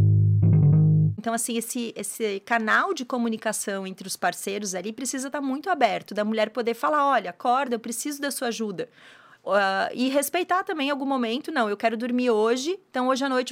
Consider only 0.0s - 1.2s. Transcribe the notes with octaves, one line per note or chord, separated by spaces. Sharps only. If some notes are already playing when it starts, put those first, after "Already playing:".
Already playing: G#2 D#3
G#2 E3
D#3
D3
D#3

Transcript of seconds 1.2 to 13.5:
Então, assim, esse, esse canal de comunicação entre os parceiros ali precisa estar tá muito aberto, da mulher poder falar: olha, acorda, eu preciso da sua ajuda. Uh, e respeitar também algum momento, não, eu quero dormir hoje, então hoje à noite